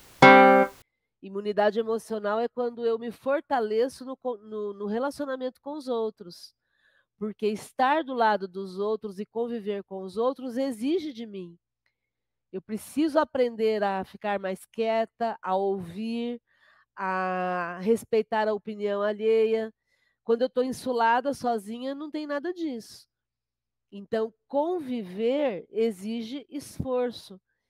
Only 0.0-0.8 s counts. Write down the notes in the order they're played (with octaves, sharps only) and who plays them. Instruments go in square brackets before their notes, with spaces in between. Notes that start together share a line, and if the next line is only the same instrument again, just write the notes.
[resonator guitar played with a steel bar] G3 C4